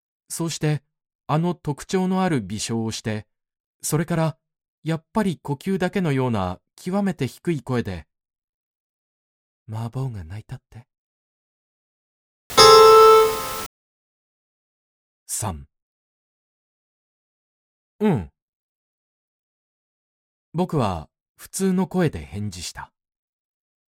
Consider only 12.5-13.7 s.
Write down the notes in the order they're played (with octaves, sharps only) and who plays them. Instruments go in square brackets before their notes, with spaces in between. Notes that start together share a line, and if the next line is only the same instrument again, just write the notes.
[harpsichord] C4 G#4 [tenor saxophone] A4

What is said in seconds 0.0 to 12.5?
そうしてあの特徴のある微笑をして、それからやっぱり呼吸だけのような極めて低い声で、麻婆が泣いたって